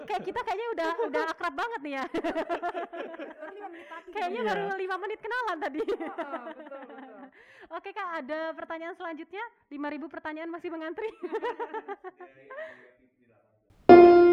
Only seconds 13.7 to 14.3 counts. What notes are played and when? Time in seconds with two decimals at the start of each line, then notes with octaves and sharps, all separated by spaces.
13.89 F4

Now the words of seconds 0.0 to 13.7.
Kayak kita kayaknya udah udah akrab banget nih ya. Kayaknya Iya. baru lima menit kenalan tadi. Heeh, betul, betul. Oke Kak, ada pertanyaan selanjutnya. 5000 pertanyaan masih mengantri. Dari Alia Fitri 18,